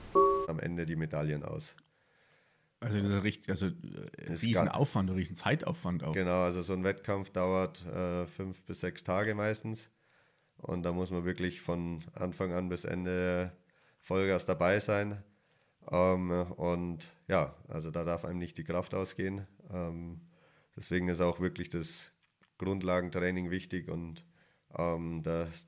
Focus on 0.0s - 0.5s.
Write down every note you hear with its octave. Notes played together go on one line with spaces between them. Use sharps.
E4 G4 C#5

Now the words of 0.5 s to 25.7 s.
am Ende die Medaillen aus. Also das ist richtig, also äh, Riesenaufwand, Riesenzeitaufwand auch. Genau, also so ein Wettkampf dauert äh, fünf bis sechs Tage meistens und da muss man wirklich von Anfang an bis Ende Vollgas dabei sein. Ähm, und ja, also da darf einem nicht die Kraft ausgehen. Ähm, Deswegen ist auch wirklich das Grundlagentraining wichtig und ähm, das,